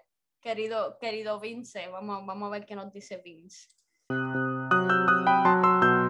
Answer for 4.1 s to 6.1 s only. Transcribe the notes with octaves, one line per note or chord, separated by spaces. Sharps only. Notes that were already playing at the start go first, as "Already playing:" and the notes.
Already playing: C3 D#6 F#6
C3
F#3 D#6 F#6
E6 G6
F#3 D#6 F#6
G5 B5
F#3 A5 C6
C6 E6
B2 E6 G6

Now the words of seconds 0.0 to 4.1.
querido, querido Vince. Vamos, vamos a ver qué nos dice Vince.